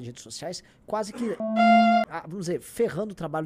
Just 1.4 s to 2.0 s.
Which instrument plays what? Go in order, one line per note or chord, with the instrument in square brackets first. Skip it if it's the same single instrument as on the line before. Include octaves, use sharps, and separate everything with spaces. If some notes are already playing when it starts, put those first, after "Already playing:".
Already playing: [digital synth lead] A3
[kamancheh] F5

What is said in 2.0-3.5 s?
ah, vamos dizer, ferrando o trabalho